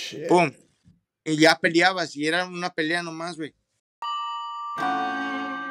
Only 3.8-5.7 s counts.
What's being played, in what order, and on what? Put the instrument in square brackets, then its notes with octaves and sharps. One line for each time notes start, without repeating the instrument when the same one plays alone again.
[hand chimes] A#5 [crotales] D6 F#7
[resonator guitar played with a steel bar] F2 A2 F#5 [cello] C#4 [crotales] G6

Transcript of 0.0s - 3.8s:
¡Pum! Y ya peleabas y era una pelea nomás, güey.